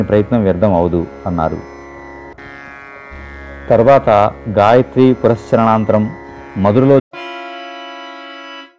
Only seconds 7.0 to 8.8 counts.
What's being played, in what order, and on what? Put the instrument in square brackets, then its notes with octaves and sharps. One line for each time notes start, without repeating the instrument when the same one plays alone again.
[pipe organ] C#4 E4 B5 [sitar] F4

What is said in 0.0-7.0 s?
ప్రయత్నం వ్యర్థం అవదు అన్నారు. తర్వాత గాయత్రి పురస్చరణాంతరం మధురలో